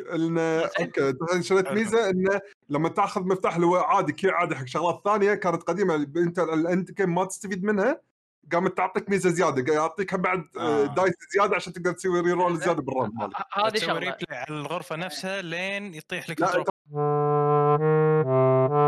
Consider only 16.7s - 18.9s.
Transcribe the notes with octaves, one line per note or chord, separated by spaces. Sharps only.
D3
D#3
C3
D3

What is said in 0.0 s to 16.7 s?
ان okay شريت ميزة انه لما تأخذ مفتاح اللي هو عادي key عادي حق شغلات ثانية كانت قديمة. أنت أنت ما تستفيد منها قامت تعطيك ميزة زيادة. قاعد يعطيك بعد آه. dice زيادة عشان تقدر تسوي reroll زيادة بال run مالك. هذه شغلة. replay على الغرفة نفسها لين يطيح لك لا أنت.